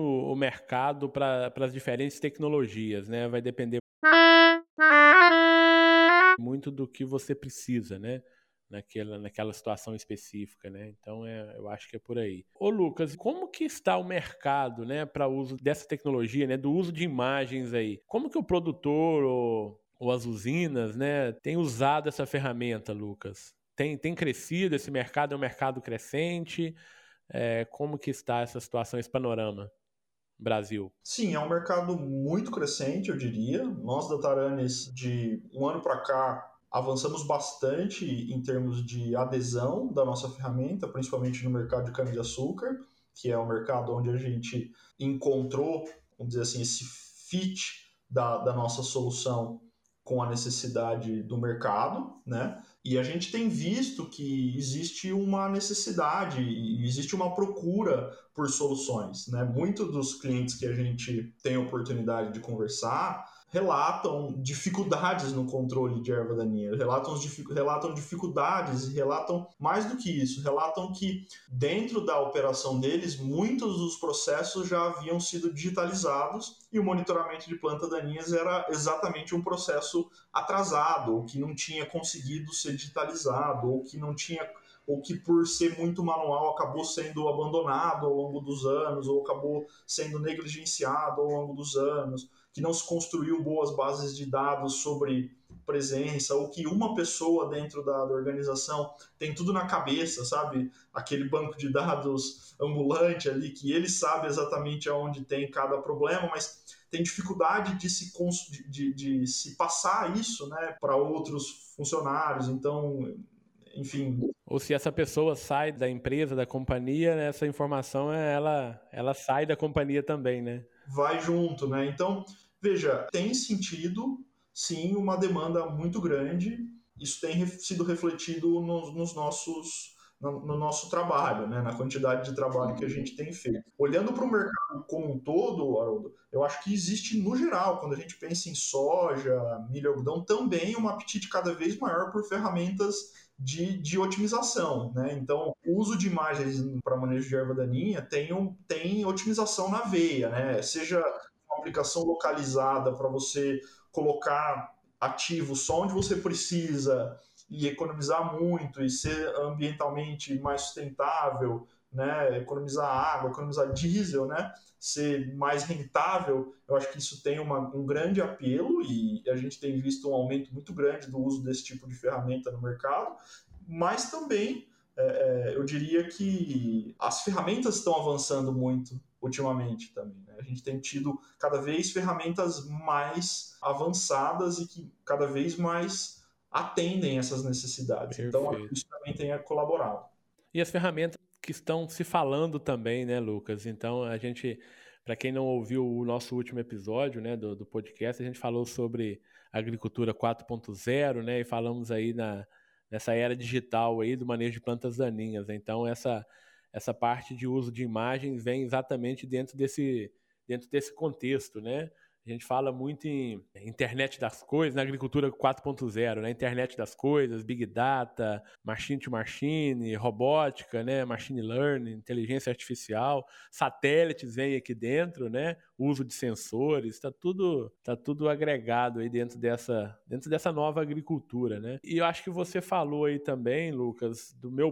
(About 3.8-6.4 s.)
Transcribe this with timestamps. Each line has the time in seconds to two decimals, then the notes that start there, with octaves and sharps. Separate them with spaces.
4.04 D#4
4.12 E4
4.80 D#4
4.91 D4
5.13 F#4
5.21 F4
5.30 E4
6.09 F4
6.21 F#4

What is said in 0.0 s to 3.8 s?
o, o mercado para as diferentes tecnologias, né? Vai depender